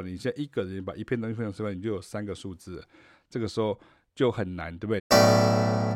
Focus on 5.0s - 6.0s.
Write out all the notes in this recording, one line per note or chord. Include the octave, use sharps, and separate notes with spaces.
B1 A2 A3 C#4 D5 D#5